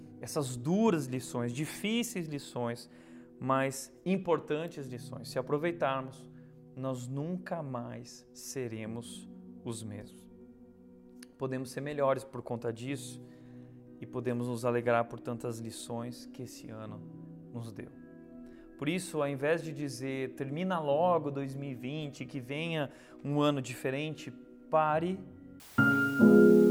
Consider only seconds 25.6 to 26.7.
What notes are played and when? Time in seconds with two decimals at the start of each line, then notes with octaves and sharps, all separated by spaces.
25.78 C#3 F6
26.19 F3 G#3 B3